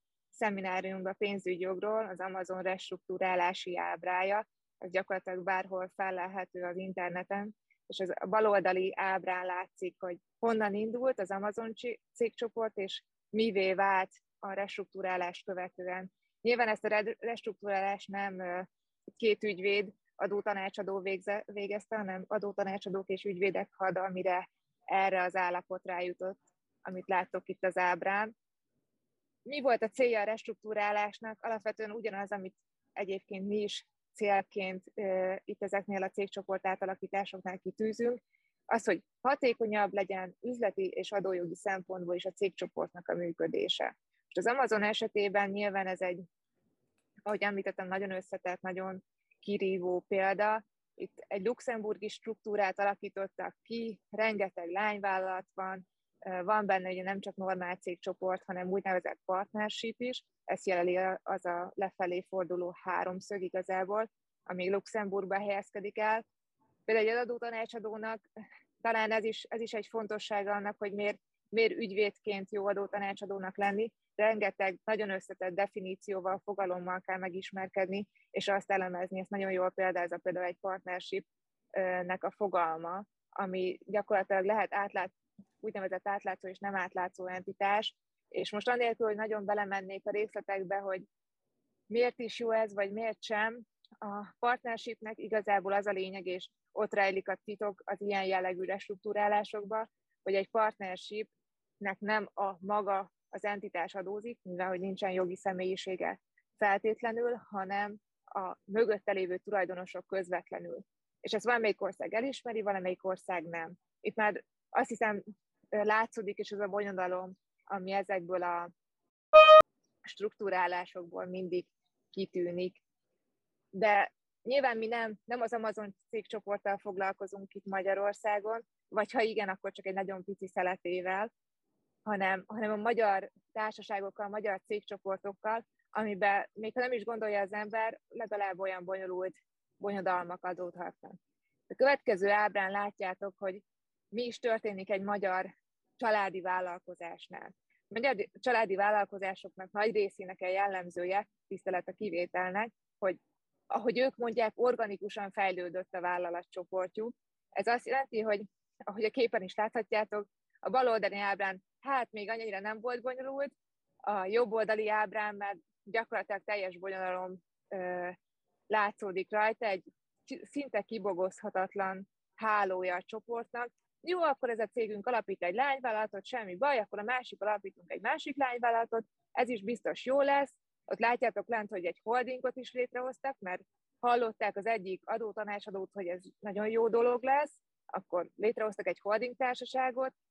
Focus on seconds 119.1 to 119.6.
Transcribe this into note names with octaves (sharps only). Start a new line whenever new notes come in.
D#5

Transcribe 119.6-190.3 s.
struktúrálásokból mindig kitűnik. De nyilván mi nem, nem az Amazon cégcsoporttal foglalkozunk itt Magyarországon, vagy ha igen, akkor csak egy nagyon pici szeletével, hanem, hanem a magyar társaságokkal, a magyar cégcsoportokkal, amiben még ha nem is gondolja az ember, legalább olyan bonyolult bonyodalmak adódhatnak. A következő ábrán látjátok, hogy mi is történik egy magyar családi vállalkozásnál. Magyar családi vállalkozásoknak nagy részének a jellemzője, tisztelet a kivételnek, hogy ahogy ők mondják, organikusan fejlődött a vállalatcsoportjuk. Ez azt jelenti, hogy ahogy a képen is láthatjátok, a bal oldali ábrán hát még annyira nem volt bonyolult, a jobb oldali ábrán mert gyakorlatilag teljes bonyolulom ö, látszódik rajta, egy szinte kibogozhatatlan hálója a csoportnak. Jó, akkor ez a cégünk alapít egy lányvállalatot, semmi baj, akkor a másik alapítunk egy másik lányvállalatot, ez is biztos jó lesz, ott látjátok lent, hogy egy holdingot is létrehoztak, mert hallották az egyik adótanácsadót, hogy ez nagyon jó dolog lesz, akkor létrehoztak egy holding társaságot,